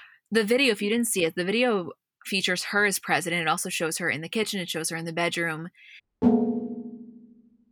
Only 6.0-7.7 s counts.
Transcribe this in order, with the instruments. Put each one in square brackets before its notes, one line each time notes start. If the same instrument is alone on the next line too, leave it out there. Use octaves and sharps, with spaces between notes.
[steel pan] G#3 A#3 B3 A4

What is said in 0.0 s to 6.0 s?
The video, if you didn't see it, the video features her as president. It also shows her in the kitchen, it shows her in the bedroom.